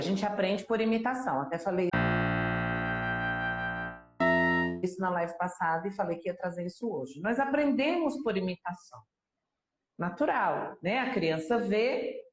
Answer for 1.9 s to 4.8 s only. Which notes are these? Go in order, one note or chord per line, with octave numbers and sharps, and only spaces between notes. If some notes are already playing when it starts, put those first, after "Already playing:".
A#1 G5
F2 E5 A#5